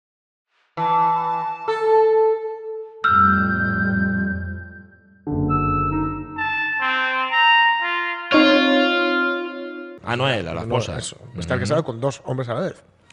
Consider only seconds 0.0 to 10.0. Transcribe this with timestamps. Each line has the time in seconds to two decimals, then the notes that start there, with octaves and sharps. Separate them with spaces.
0.77 E3 A5
1.68 A4
3.04 F2 A2 G3 E6 F6 G6
5.27 F#1 D3
5.50 E6
5.91 D#4
6.37 A5
6.81 C4
7.32 A#5
7.82 F4
8.32 C4 D#4 F4 C#5